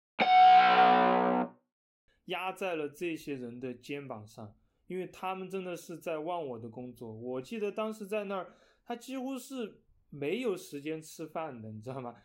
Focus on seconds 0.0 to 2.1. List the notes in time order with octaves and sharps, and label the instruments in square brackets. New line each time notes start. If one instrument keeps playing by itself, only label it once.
[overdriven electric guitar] B1 F#5